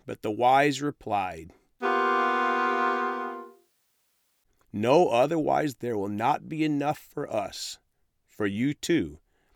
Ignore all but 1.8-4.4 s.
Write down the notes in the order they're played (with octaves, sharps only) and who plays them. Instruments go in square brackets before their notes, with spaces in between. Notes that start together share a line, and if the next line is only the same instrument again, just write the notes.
[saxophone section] A#3 B3 F4 G4